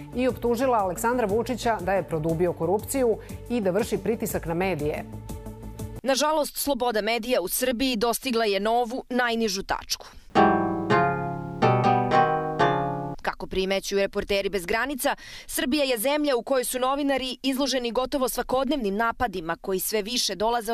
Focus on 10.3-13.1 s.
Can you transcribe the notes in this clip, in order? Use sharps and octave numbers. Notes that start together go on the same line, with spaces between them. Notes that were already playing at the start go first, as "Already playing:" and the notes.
G#2 E3 F#3 G3
C#3 F3 F4
B2 G3 A4
G3 B3
D#3 C4 F#4 B4
C#3 F3 D4